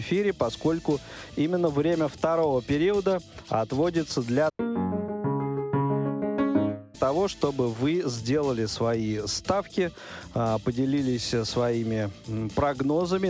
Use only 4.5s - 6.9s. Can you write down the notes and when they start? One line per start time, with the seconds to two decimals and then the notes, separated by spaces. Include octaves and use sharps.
4.59 A#3
4.76 F#2
4.92 G#3
5.08 G#3
5.24 C#3
5.40 G#4
5.57 G#4
5.73 C#3
5.90 G#3
6.05 C#4
6.22 G#3
6.38 C#4
6.55 G#2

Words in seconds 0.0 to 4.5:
эфире, поскольку именно время второго периода отводится для